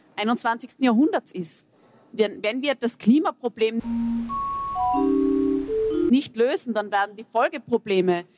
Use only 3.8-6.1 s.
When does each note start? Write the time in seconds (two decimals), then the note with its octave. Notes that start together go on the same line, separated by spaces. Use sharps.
3.84 A#3
4.29 C#6
4.75 F#5 B5
4.94 C#4 D#4 G4
5.68 A4
5.90 D#4 F4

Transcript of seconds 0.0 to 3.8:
21. Jahrhunderts ist. wenn wir das Klimaproblem